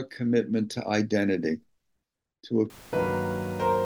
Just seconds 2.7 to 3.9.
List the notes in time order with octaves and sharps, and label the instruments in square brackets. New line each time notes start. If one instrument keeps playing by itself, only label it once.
[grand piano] G2 D#3 F#3 A#3 B4
A#4 C5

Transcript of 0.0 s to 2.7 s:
a commitment to identity, to